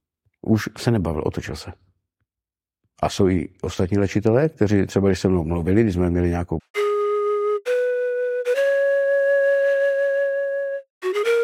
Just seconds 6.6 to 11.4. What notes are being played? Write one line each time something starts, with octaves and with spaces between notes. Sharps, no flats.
G#4
B4
B4
C#5
F#4
G#4
A#4